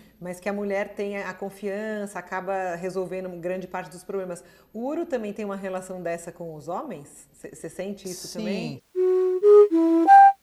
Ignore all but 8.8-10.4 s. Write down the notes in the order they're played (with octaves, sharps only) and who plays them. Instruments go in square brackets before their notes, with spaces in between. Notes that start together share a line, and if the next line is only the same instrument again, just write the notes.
[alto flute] F#4
G#4
E4
G5